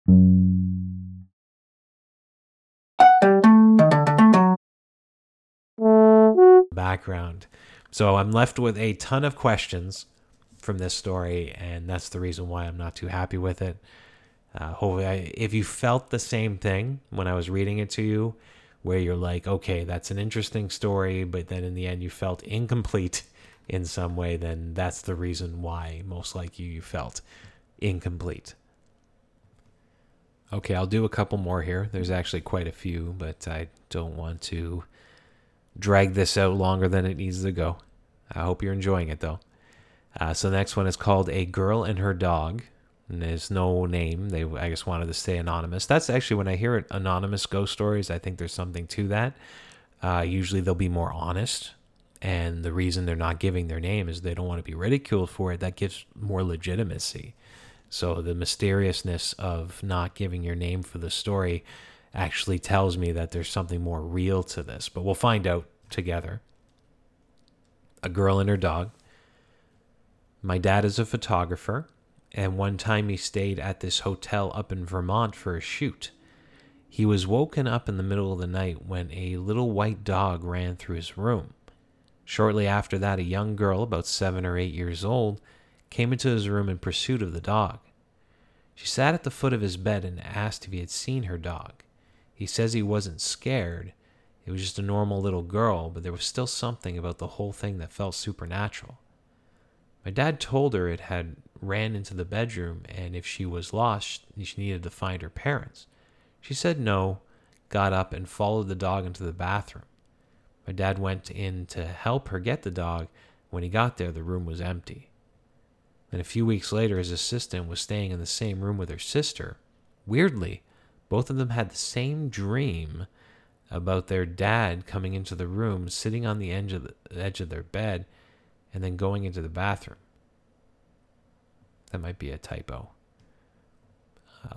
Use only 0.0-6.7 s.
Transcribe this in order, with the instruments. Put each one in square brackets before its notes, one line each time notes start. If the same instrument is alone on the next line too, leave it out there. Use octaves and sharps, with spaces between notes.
[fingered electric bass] F#2
[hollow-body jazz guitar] F#5
G3
A3
D#3
D3
D3
A3
F#3
[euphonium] A3
F#4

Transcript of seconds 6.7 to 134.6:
background? So I'm left with a ton of questions from this story, and that's the reason why I'm not too happy with it. Uh, hopefully, I, if you felt the same thing when I was reading it to you, where you're like, okay, that's an interesting story, but then in the end you felt incomplete in some way, then that's the reason why most likely you felt incomplete. Okay, I'll do a couple more here. There's actually quite a few, but I don't want to drag this out longer than it needs to go. I hope you're enjoying it though. Uh, so the next one is called A Girl and Her Dog. And there's no name. They, I just wanted to stay anonymous. That's actually when I hear it, anonymous ghost stories, I think there's something to that. Uh, usually they'll be more honest and the reason they're not giving their name is they don't want to be ridiculed for it. That gives more legitimacy. So the mysteriousness of not giving your name for the story actually tells me that there's something more real to this. But we'll find out together. A girl and her dog. My dad is a photographer, and one time he stayed at this hotel up in Vermont for a shoot. He was woken up in the middle of the night when a little white dog ran through his room. Shortly after that, a young girl, about seven or eight years old, came into his room in pursuit of the dog. She sat at the foot of his bed and asked if he had seen her dog. He says he wasn't scared. It was just a normal little girl, but there was still something about the whole thing that felt supernatural. My dad told her it had ran into the bedroom and if she was lost, she needed to find her parents. She said no, got up, and followed the dog into the bathroom. My dad went in to help her get the dog. When he got there, the room was empty. And a few weeks later, his assistant was staying in the same room with her sister. Weirdly, both of them had the same dream about their dad coming into the room, sitting on the edge of, the, edge of their bed, and then going into the bathroom. That might be a typo. Uh,